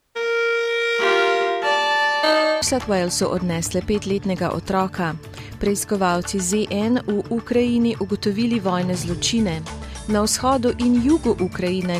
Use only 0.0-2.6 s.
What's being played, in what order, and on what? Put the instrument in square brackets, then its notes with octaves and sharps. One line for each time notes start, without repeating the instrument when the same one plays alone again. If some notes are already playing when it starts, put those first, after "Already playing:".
[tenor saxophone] A#4
[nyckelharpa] F4 G4
D5 A5
[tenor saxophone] D#4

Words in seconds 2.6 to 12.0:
South Walesu odnesle petletnega otroka. Preiskovalci ZN v Ukrajini ugotovili vojne zločine. Na vzhodu in jugu Ukrajine